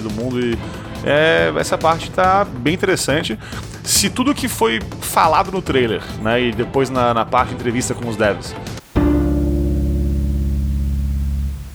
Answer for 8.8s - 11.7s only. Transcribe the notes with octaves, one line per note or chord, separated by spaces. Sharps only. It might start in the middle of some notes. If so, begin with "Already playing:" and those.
G#1 C#2 F3 D4